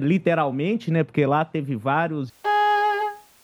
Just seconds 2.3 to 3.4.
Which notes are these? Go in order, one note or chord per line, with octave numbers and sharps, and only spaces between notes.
G#4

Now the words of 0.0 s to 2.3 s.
literalmente, né, porque lá teve vários